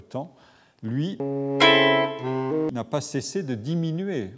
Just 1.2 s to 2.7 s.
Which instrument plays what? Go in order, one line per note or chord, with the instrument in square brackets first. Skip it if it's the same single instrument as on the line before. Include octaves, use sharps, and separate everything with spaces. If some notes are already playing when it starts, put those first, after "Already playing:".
Already playing: [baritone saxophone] C#3
[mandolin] C4 E4 A4
[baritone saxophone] C3
D#3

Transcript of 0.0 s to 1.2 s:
temps, lui